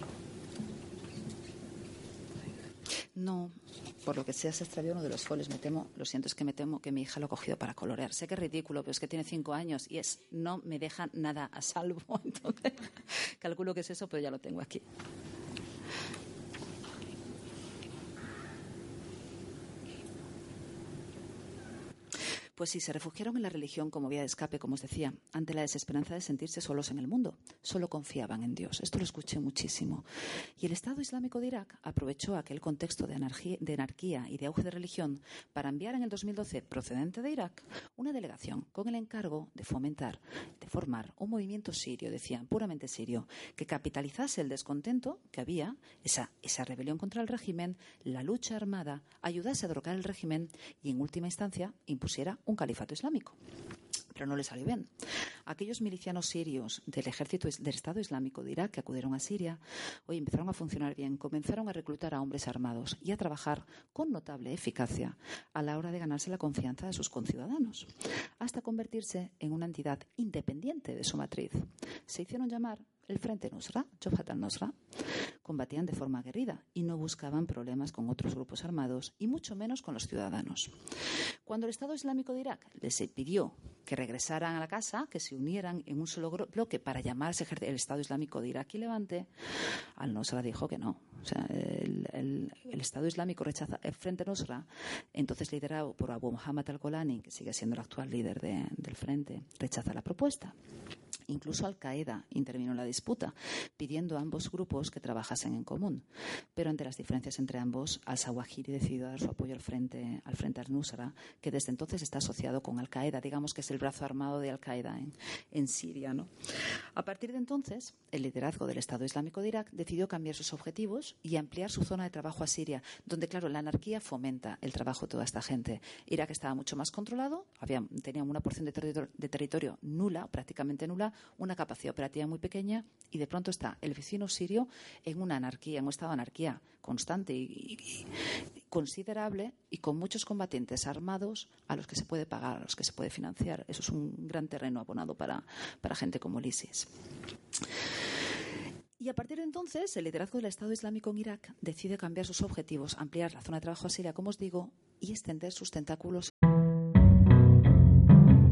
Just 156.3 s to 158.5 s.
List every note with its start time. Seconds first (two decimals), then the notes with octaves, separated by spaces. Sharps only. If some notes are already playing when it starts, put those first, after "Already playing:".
156.43 E3
156.95 G1 C2 F#2 F#3
157.26 F#2 B2
157.63 F1 B1 F2 C3
158.09 D3 F3 G3
158.27 E2 G2 C3